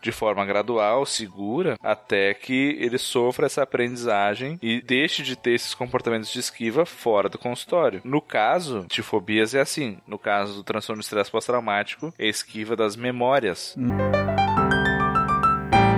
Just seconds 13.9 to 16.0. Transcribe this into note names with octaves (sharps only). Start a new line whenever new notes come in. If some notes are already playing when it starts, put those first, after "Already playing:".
Already playing: G1 G2 G3
C5
D5
E5
G5
A5
D2 C3 G3 E6
G6
A6
D6
E6
D6
E6
A1 G3 G5